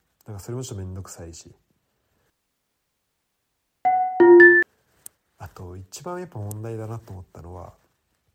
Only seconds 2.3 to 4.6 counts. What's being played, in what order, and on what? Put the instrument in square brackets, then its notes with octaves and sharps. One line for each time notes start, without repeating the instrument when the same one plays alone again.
[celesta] F#5
F4
A6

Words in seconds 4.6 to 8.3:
あと一番やっぱ問題だなと思ったのは